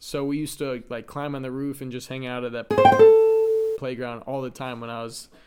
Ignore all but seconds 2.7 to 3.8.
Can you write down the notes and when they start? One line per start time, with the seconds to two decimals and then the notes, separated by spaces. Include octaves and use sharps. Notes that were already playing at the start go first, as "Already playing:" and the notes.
2.71 G#4
2.78 C5
2.85 G5
2.92 C5
2.99 A4